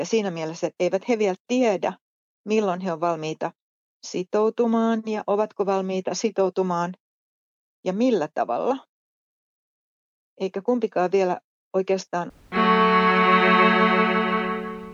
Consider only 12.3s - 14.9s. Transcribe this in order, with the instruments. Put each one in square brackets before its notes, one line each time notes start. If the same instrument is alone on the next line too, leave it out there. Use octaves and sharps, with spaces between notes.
[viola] F#3 A3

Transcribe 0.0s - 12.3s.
siinä mielessä, että eivät he vielä tiedä, milloin he ovat valmiita sitoutumaan ja ovatko valmiita sitoutumaan ja millä tavalla. Eikä kumpikaan vielä oikeastaan